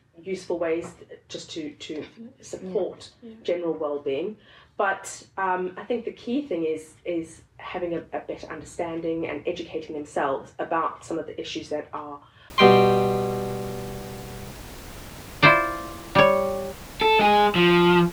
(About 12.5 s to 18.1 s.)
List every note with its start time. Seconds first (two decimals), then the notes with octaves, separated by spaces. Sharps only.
12.58 B2 G3 G5 C6
15.43 E4 F4 C5 D5
16.15 G3 C#5
17.01 A4
17.19 G#3 G#4
17.55 F3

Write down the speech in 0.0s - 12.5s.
useful ways just to, to support Yeah. general well-being. But um, I think the key thing is is having a, a better understanding and educating themselves about some of the issues that are